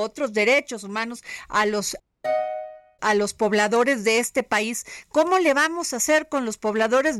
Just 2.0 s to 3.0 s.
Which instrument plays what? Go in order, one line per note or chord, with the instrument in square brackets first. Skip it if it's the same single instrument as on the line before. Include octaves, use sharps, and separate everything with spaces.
[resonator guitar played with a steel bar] D#5 F#5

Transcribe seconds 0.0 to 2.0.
otros derechos humanos a los,